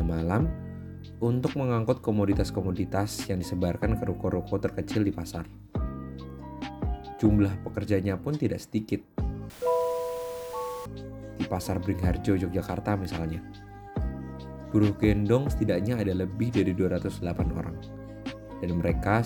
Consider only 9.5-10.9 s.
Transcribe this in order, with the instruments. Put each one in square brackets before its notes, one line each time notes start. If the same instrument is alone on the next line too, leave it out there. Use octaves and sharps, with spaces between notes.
[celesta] B4 E5 B5
B4 A5 C#6